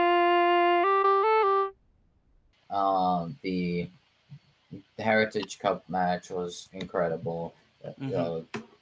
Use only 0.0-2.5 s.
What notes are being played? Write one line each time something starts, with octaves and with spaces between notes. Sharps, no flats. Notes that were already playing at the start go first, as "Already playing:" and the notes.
Already playing: F4
G4
G4
A4
G4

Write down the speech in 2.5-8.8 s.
um the Heritage Cup match was incredible. Mhm. Uh,